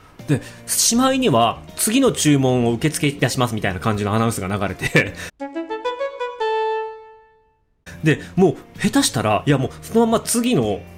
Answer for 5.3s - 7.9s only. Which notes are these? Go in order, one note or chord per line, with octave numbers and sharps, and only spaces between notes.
C#4
E4
A4
B4
C#5
B4
A4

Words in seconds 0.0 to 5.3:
で、しまいには、次の注文を受付いたしますみたいな感じのアナウンスが流れて、